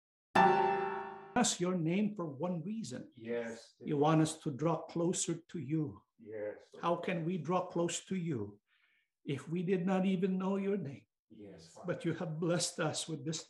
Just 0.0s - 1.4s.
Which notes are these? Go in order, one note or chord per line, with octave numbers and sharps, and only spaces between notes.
G#1 F#3 G4 A5